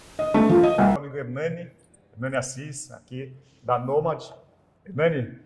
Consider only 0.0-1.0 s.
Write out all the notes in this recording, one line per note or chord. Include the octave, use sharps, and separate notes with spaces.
D#5
A3
F3
D#5
C2